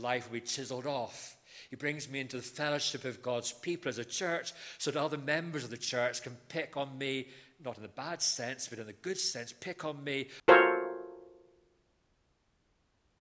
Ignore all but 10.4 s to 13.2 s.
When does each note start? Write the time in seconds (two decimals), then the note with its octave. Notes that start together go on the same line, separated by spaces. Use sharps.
10.48 F4 F#4 A4 A#4 C5 C#5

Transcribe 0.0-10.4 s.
life will be chiseled off he brings me into the fellowship of God's people as a church so that other members of the church can pick on me, not in the bad sense, but in the good sense, pick on me